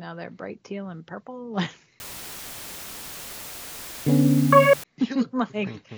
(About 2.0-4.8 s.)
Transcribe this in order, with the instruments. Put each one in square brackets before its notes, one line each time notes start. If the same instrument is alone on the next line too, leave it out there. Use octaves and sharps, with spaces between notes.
[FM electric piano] D3 B3 C#4
[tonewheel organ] C#5